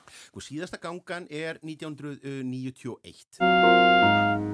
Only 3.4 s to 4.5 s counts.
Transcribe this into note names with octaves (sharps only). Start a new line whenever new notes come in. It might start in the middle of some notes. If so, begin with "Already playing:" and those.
Already playing: F#3 C4 F4 F5
C4 F4 A#4
G#2